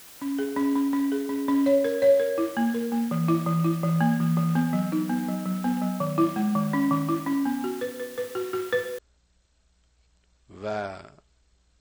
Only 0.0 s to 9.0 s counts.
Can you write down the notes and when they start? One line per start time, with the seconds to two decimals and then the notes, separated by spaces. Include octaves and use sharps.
0.22 C#4
0.39 G#4
0.57 C#4
0.76 C#4
0.93 C#4
1.12 G#4
1.29 C#4
1.48 C#4
1.66 C#5
1.84 A#4
2.02 C#5
2.20 A#4
2.38 E4
2.57 A#3
2.74 A#4
2.92 A#3
3.11 E3
3.28 E4
3.46 E3
3.65 E4
3.83 E3
4.01 A#3
4.20 E3
4.37 E3
4.55 B3
4.73 F#3
4.92 D#4
5.09 B3
5.28 F#3
5.46 F#3
5.64 B3
5.82 F#3
6.00 D#3
6.18 E4
6.36 G#3
6.55 D#3
6.73 C#4
6.91 D#3
7.09 E4
7.27 C#4
7.45 B3
7.64 F#4
7.81 B4
8.00 B4
8.18 B4
8.35 F#4
8.53 F#4
8.73 B4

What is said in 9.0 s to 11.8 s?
و